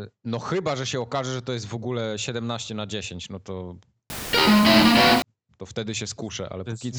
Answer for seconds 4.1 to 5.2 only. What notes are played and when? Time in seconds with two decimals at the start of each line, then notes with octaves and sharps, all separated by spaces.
4.34 G4 A#4
4.47 G#3
4.66 A3 D#4 E4 C#5 E5
4.82 G#3 A#3
4.97 B3 F#4 B4 D5 F5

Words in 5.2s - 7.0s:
to wtedy się skuszę, ale To póki co...